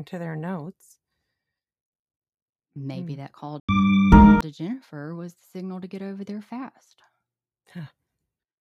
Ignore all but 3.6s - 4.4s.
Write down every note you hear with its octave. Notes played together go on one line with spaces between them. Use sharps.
G2 D6
G#3 D#4 A#4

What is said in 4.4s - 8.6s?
to Jennifer was the signal to get over there fast. Huh.